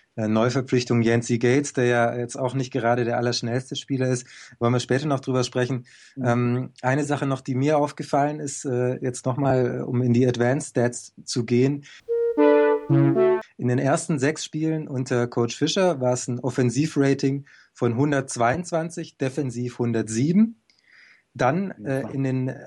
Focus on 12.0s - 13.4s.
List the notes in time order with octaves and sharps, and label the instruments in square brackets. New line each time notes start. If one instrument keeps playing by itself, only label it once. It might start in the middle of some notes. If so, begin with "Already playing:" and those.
[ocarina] A#4
[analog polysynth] D4 B4 [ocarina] A4
[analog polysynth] C#3 [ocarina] E4
[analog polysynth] A3 [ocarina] F#4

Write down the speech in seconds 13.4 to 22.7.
In den ersten sechs Spielen unter Coach Fischer war es ein Offensivrating von 122, defensiv 107. Dann äh, in den